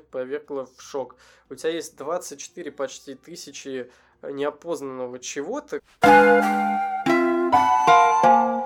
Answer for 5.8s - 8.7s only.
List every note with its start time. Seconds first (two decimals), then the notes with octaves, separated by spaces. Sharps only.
6.03 G#3 D4 B4 F5 G#5
6.42 G5
7.06 C4 F4 E5
7.52 F#5 A5 B5
7.87 A#4 F5 C6
8.23 A#3 C5 F5 G#5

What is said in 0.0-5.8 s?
повергла в шок. У тебя есть 24 почти тысячи неопознанного чего-то,